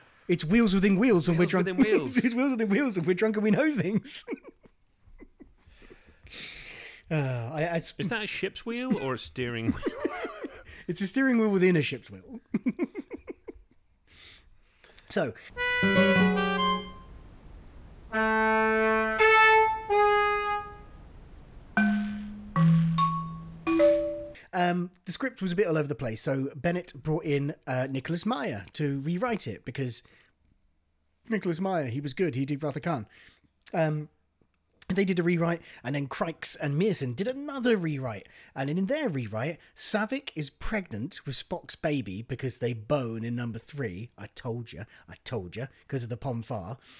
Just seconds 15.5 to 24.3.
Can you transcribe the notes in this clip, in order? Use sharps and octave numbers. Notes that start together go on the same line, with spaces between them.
B4
G3
G3 C#5
F#3 G#4
G4
C6
A3
A4
G#4
G#3
E3
C#6
E4
D5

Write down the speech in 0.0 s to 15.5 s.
It's wheels within wheels, and Wheels we're drunk. wheels. it's wheels within wheels, and we're drunk, and we know things. uh, I, I, Is that a ship's wheel or a steering wheel? It's a steering wheel within a ship's wheel. so,